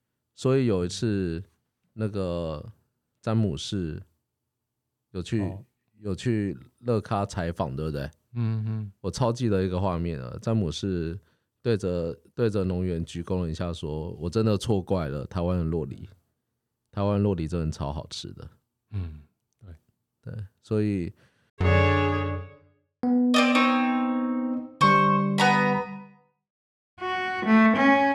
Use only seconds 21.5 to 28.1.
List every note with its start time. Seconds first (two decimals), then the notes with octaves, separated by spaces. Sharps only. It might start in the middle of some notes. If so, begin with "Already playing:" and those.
21.61 F#2 D3 D4 G#4 C#5
23.03 B3
23.34 C4 D5 D#5
23.55 C4 D#4 C#5
24.81 D3 G3 C5 C#6
25.38 B3 A#5 B5
27.00 F#4
27.46 A3
27.77 C#4